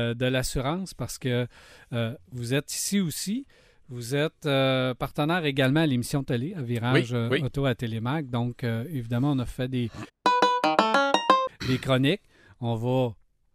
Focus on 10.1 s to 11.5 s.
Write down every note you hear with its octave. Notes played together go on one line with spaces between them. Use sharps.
B4
B4
D#3
A3
C#4
A#5
C5